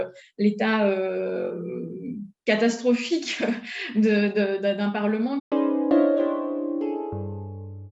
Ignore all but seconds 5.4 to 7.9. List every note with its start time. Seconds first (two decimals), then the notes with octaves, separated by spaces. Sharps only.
5.52 C#4 D#4 G#4 B4 C5 D5
5.91 D4 E4 C5 C#5 D#5 F5
6.17 D4 E4 G4 C5 C#5
6.81 G#4 A4
7.12 G2